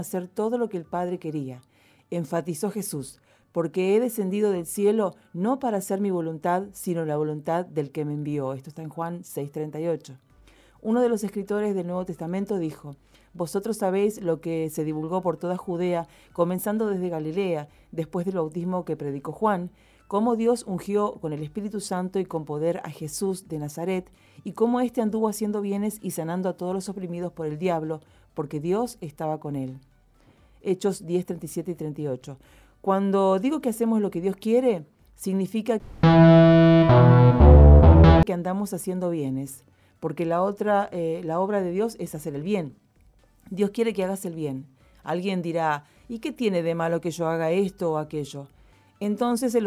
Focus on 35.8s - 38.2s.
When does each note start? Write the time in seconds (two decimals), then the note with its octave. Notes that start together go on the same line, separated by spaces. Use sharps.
36.03 E3
36.89 B2
37.40 D2
37.83 E2
38.04 E3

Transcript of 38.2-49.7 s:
que andamos haciendo bienes, porque la, otra, eh, la obra de Dios es hacer el bien. Dios quiere que hagas el bien. Alguien dirá, ¿y qué tiene de malo que yo haga esto o aquello? Entonces el